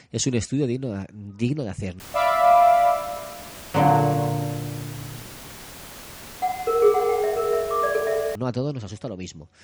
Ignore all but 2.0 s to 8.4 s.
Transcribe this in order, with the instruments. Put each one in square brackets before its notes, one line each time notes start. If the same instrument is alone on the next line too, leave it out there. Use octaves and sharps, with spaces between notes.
[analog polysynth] D5 E5 F5 B5 D6 E6
[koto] A#2 D3 F#3
[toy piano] F#5
A#4
G#4
F#5
G5
E5
A#4
E5
D6
D5
A4
E5